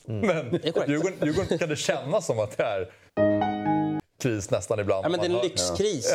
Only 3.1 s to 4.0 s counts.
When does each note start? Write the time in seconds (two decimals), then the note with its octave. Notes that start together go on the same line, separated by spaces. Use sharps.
3.17 G#2 D#5
3.41 G#2 F#5
3.65 D#3 G#5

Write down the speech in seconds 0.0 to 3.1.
Men är korrekt. Djurgården, Djurgården kan det kännas som att det är